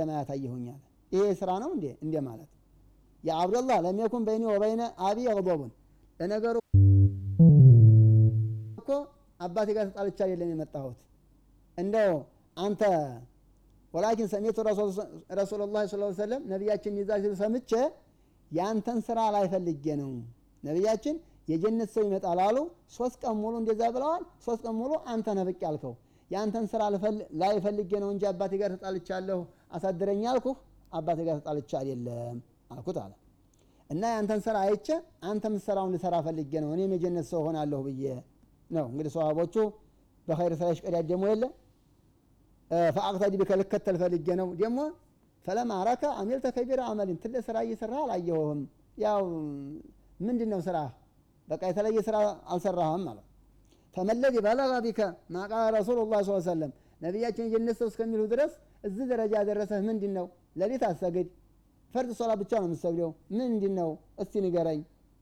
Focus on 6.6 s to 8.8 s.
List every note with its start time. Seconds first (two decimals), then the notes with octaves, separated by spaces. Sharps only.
6.74 G2
7.39 E3
7.49 D3
7.59 C3
7.70 A#2
7.80 A2